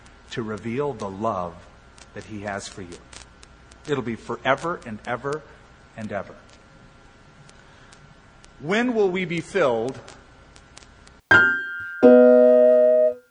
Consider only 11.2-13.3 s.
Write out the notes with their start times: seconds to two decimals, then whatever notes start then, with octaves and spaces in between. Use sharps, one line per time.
11.31 F6 G6
12.03 B3 D#5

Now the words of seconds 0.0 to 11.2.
to reveal the love that he has for you. It'll be forever and ever and ever. When will we be filled,